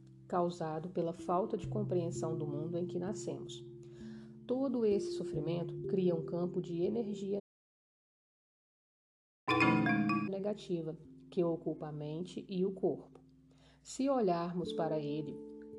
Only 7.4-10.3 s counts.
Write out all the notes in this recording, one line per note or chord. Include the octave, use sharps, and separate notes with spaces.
F#2 B2 D#4 E4 B4 F#5
D#3 F3 A3 C#4 D#4 E4
G#3 D#4
E4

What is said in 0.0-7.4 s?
causado pela falta de compreensão do mundo em que nascemos. Todo esse sofrimento cria um campo de energia